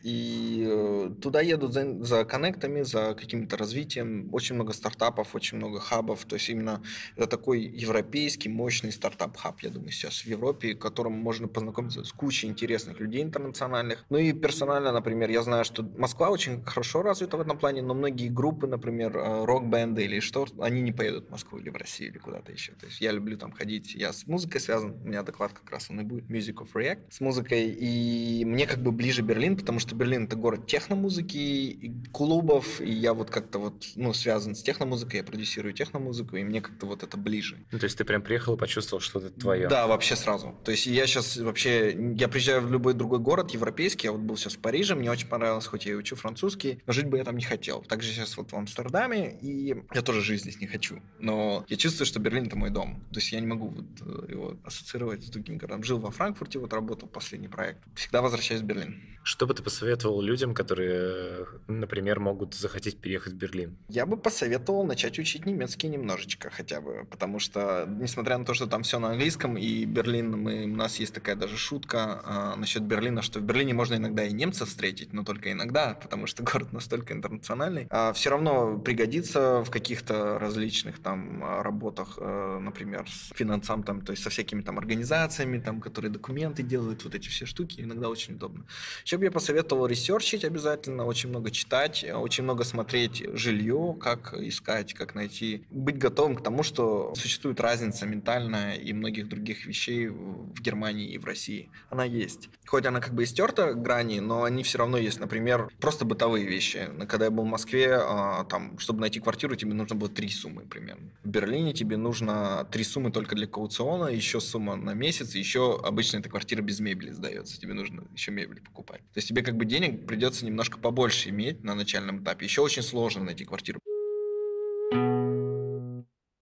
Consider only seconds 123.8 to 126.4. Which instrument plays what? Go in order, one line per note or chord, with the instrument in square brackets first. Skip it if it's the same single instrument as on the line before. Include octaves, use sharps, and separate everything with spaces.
[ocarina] G#4
[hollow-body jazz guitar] B2 B3